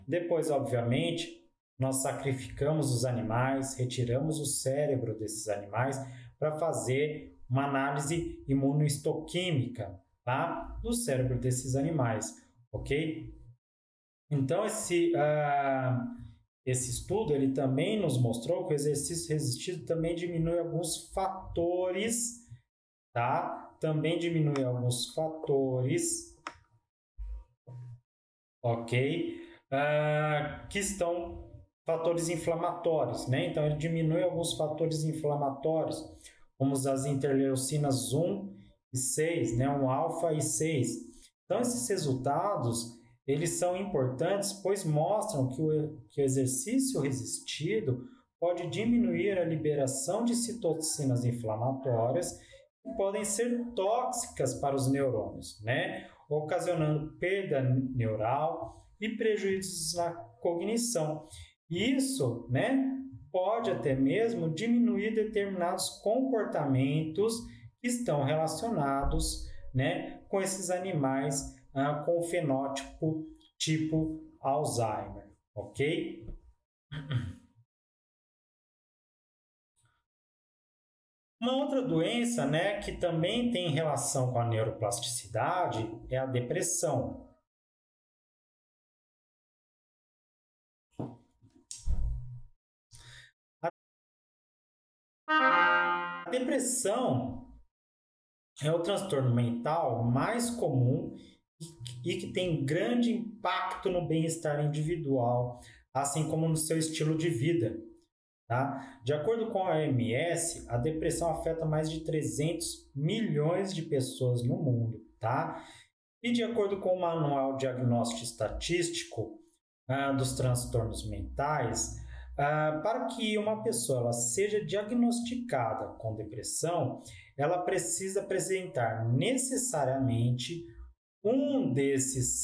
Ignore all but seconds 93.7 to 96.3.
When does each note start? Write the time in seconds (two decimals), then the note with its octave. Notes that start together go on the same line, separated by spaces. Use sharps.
95.29 D#4
95.40 C4
95.50 F3